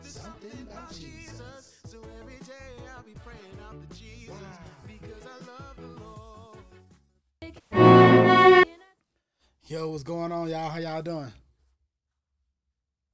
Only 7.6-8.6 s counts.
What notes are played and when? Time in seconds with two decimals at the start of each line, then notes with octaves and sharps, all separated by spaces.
7.75 A#2 F3 A3 C4 D#4 F#4
8.26 F#4